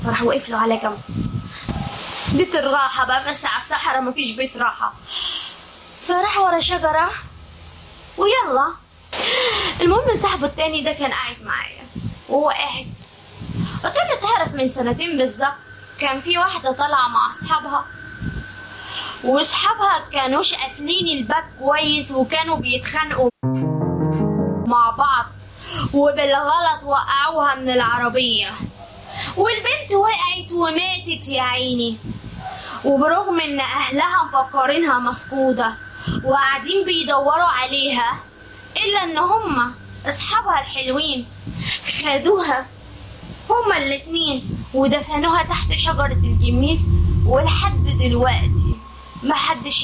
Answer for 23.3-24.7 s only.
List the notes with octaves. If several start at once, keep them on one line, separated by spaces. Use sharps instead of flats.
C3
D#3
F2
D#3
G#3
F#2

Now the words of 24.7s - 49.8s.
مع بعض. وبالغلط وقعوها من العربية. والبنت وقعت وماتت يا عيني. وبرغم إن أهلها مفكرينها مفقودة وقاعدين بيدوروا عليها إلا إن هما أصحابها الحلوين خدوها هما الاتنين ودفنوها تحت شجرة الجميز ولحد دلوقتي محدش